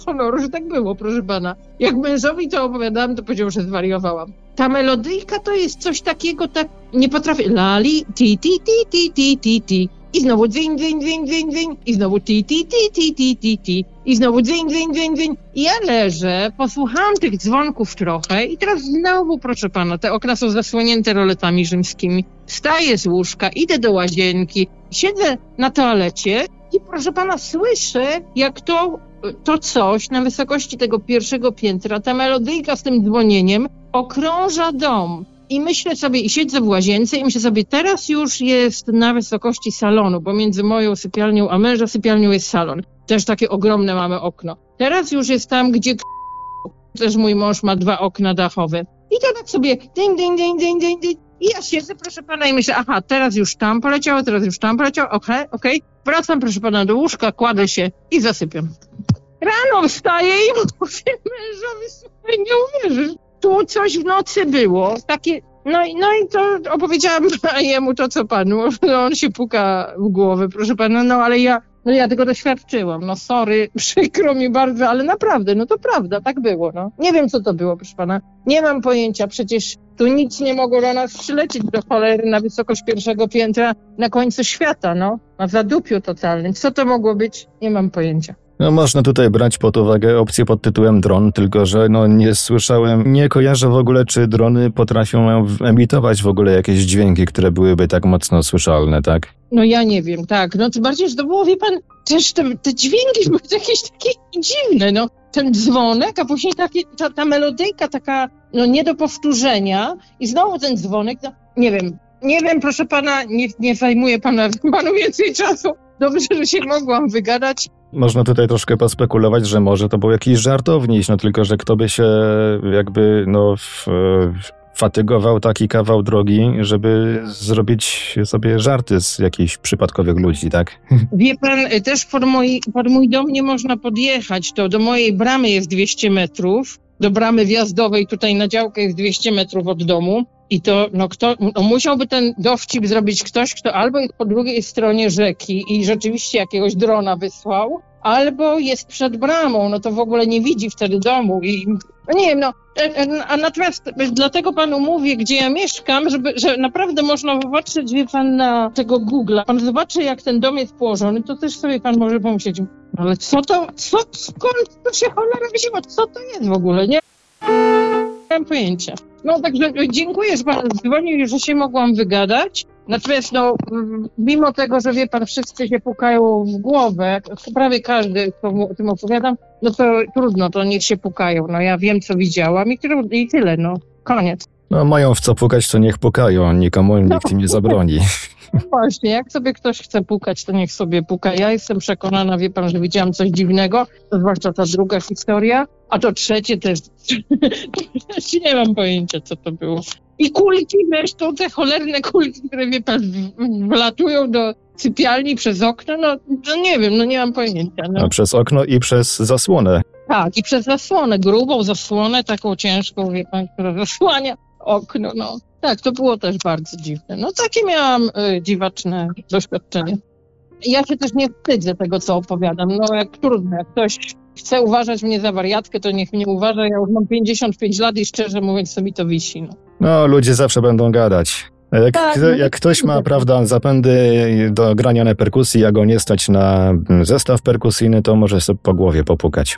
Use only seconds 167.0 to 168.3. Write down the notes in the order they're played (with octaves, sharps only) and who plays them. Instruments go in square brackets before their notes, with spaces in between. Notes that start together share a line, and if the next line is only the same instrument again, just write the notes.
[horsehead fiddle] B3 A4